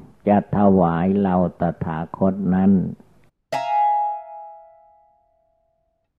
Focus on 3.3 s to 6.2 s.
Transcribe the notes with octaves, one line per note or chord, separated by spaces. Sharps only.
E5 F5 G#5 A#5